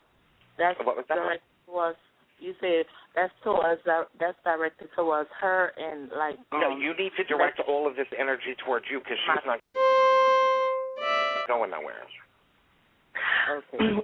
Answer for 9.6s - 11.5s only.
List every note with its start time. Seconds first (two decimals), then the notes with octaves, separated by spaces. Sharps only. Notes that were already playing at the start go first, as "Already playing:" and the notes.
9.77 C5
10.98 D5 E5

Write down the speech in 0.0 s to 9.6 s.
That's What was that? directed towards. You said that's towards that's directed towards her and like. Um, no, you need to direct all of this energy towards you because she's not